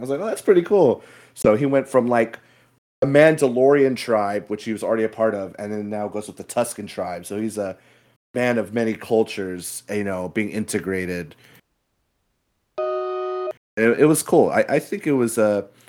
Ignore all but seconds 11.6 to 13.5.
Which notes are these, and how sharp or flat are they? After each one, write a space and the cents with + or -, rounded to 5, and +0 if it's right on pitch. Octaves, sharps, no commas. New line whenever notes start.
F#4 +0 D#5 +0